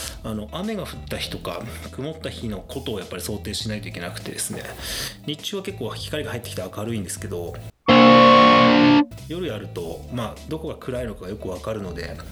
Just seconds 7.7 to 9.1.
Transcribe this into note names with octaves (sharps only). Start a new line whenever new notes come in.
A#3 D4 C5 C#6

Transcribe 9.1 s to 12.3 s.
夜やると、まあ、どこが暗いのかがよく分かるので